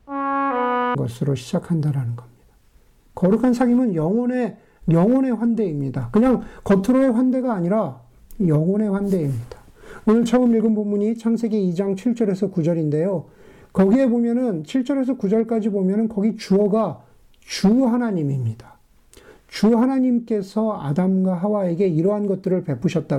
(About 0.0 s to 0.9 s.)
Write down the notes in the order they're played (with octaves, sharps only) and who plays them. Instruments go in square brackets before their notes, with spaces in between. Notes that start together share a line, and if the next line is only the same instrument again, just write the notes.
[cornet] C#4
B3